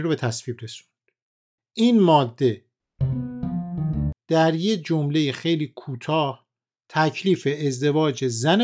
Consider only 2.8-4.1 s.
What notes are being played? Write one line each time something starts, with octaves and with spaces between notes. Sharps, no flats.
C3
B3
F3
D#3
D2